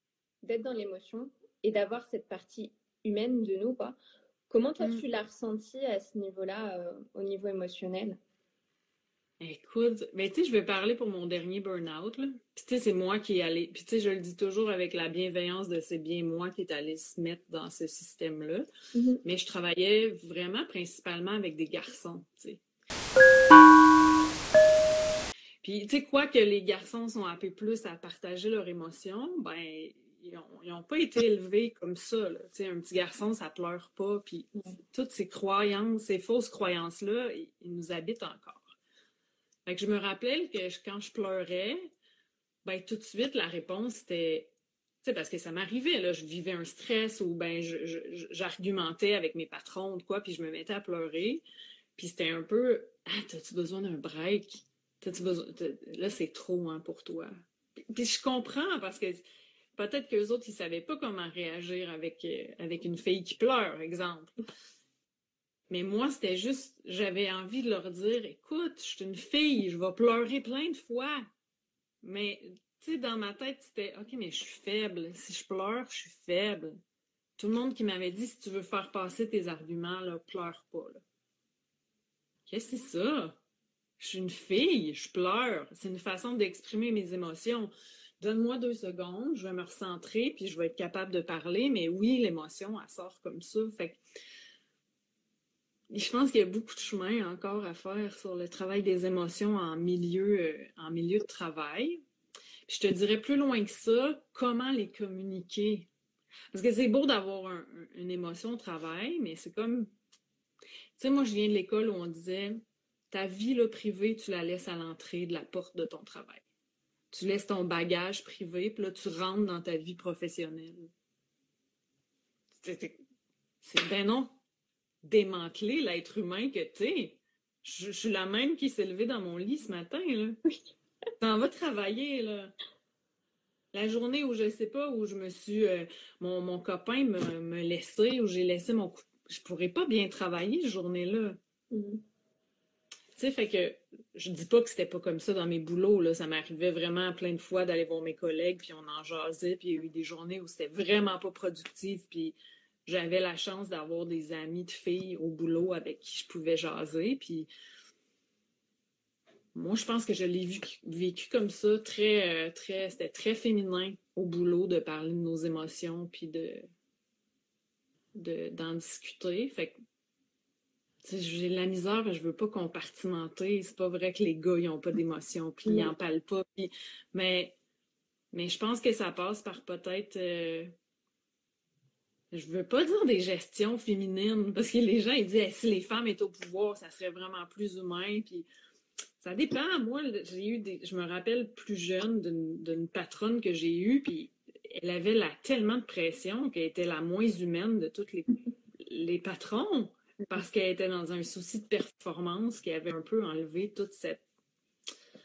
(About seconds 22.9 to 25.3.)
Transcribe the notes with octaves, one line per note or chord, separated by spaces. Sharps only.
C5 G#6
D#4 B5 C#6 F#6 G6
D#5